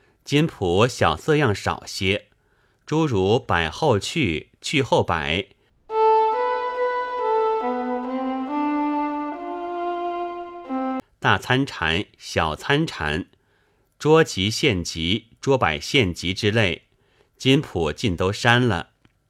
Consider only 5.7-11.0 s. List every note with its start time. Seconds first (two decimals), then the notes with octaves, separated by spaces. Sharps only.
5.92 A4
6.35 B4
6.79 B4
7.22 A4
7.65 B3
8.08 C4
8.51 D4
9.37 F4
10.67 C4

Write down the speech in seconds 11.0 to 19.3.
大参禅、小参禅、桌集现集、桌摆献集之类，金谱尽都删了。